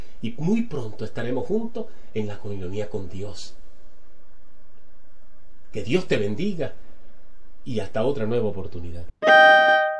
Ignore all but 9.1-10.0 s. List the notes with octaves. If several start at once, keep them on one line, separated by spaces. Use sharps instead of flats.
D#5 G5